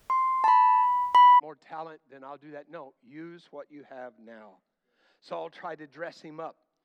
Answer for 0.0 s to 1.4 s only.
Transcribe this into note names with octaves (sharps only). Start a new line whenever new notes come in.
C6
A5
B5
B5